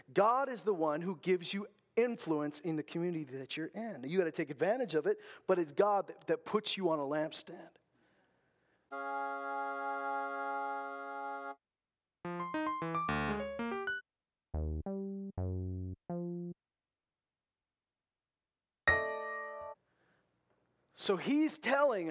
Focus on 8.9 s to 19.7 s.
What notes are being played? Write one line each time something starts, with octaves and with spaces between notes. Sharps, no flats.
C#4 G#4 F5
F3
C6
D#4
C6
E3
D6
D2
G#3
C#5
A#3
G4
F#6
D#2
G3
F#2
F3
A3 D5 D#5 A#6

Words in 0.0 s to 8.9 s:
God is the one who gives you influence in the community that you're in. You got to take advantage of it, but it's God that, that puts you on a lampstand.